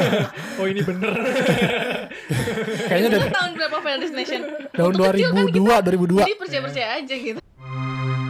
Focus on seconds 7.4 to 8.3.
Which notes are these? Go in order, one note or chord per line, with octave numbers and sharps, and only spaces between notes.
C3 C6 D#6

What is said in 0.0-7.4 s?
oh ini bener. kayaknya Itu dari tahun berapa Final Destination? tahun Waktu kecil kan 2002 2002. Jadi percaya-percaya aja gitu.